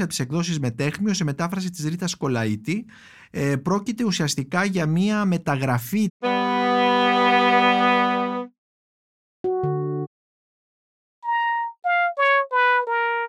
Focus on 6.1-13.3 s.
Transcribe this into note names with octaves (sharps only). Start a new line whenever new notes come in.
G3 B3
F#4
D3
A#5
F5
C#5
B4
A#4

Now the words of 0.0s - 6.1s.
από τις εκδόσεις Μετέχμιο σε μετάφραση της Ρίτας Κολαίτη ε, πρόκειται ουσιαστικά για μία μεταγραφή